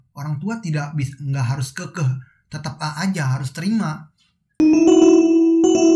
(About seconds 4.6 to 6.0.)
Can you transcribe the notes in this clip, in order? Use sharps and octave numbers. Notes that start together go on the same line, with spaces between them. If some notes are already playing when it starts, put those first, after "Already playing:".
Already playing: D#4
E4
F#4
E4
F#4
E4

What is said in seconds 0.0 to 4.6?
Orang tua tidak bisa nggak harus kekeh. Tetap A aja harus terima.